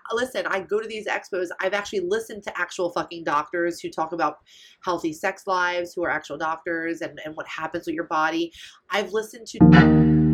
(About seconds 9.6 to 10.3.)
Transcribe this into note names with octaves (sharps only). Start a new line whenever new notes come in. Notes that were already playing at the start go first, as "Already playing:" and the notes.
D#2 F3
D#3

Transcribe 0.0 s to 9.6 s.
Listen, I go to these expos. I've actually listened to actual fucking doctors who talk about healthy sex lives, who are actual doctors, and, and what happens with your body. I've listened to.